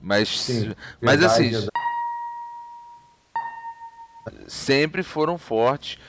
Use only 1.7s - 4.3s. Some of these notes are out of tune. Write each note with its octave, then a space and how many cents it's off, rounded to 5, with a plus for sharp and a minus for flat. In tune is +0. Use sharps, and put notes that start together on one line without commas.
A#5 +25
A#5 -25